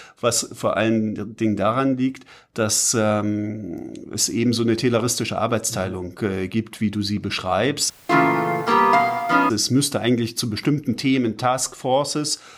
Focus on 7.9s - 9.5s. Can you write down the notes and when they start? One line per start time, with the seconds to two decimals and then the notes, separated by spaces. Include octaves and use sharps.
8.09 A#2 C#3 E3 A3 F4
8.67 G3 A#3 B3 F#4 G4
8.93 B2 F5
9.29 F3 B3 C#4 D#4